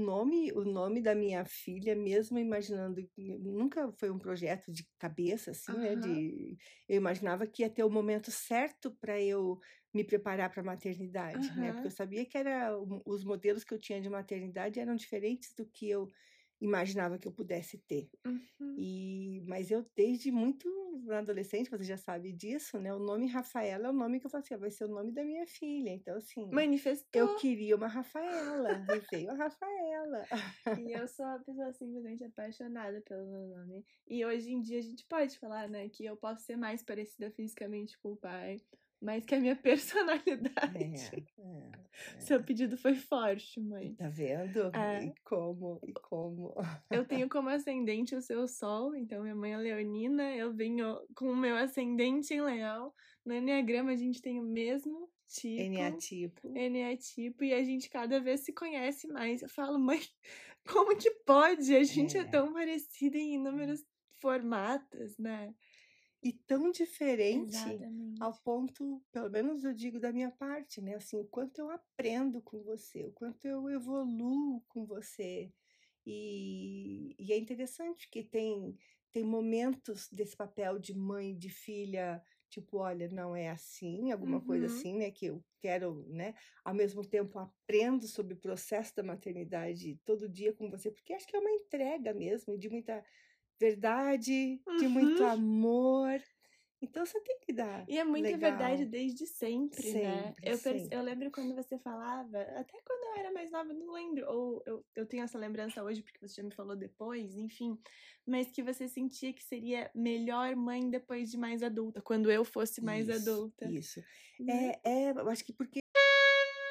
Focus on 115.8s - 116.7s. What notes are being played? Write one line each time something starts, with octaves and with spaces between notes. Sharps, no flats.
C#5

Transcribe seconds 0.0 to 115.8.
nome, o nome da minha filha, mesmo imaginando, nunca foi um projeto de cabeça assim, né, Aham. de eu imaginava que ia ter o momento certo para eu me preparar para a maternidade, né? Aham. Porque eu sabia que era os modelos que eu tinha de maternidade eram diferentes do que eu imaginava que eu pudesse ter. Uhum. E, mas eu, desde muito adolescente, você já sabe disso, né? O nome Rafaela é o nome que eu falei assim, "Ah, vai ser o nome da minha filha. Então, assim, Manifestou. eu queria uma Rafaela, e veio a Rafaela. E eu sou uma pessoa simplesmente apaixonada pelo meu nome. E hoje em dia a gente pode falar, né, que eu posso ser mais parecida fisicamente com o pai, mas que a minha personalidade. É, é. Seu pedido foi forte, mãe. Tá vendo? É. E como, e como. Eu tenho como ascendente o seu sol, então minha mãe é leonina, eu venho com o meu ascendente em leão. No Enneagrama a gente tem o mesmo tipo. NA tipo. NA tipo, e a gente cada vez se conhece mais. Eu falo, mãe, como que pode? A gente é, É. tão parecida em inúmeros formatos, né? E tão diferente Exatamente. ao ponto, pelo menos eu digo da minha parte, né? Assim, o quanto eu aprendo com você, o quanto eu evoluo com você. E, e é interessante que tem, tem momentos desse papel de mãe, de filha, tipo, olha, não é assim, alguma coisa Uhum. assim, né? Que eu quero, né? Ao mesmo tempo aprendo sobre o processo da maternidade todo dia com você, porque acho que é uma entrega mesmo, de muita verdade, de muito Uhum. amor. Então você tem que dar. E é muita legal. verdade desde sempre, né? Sempre, Eu, perce- sempre. eu lembro quando você falava, até quando eu era mais nova, não lembro, ou eu, eu tenho essa lembrança hoje porque você já me falou depois, enfim, mas que você sentia que seria melhor mãe depois de mais adulta, quando eu fosse mais Isso, adulta. Isso. né? É, é, eu acho que porque